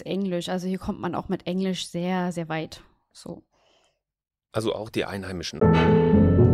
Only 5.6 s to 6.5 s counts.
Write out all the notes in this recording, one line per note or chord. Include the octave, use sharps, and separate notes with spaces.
E2 A4
E2
F#1
B2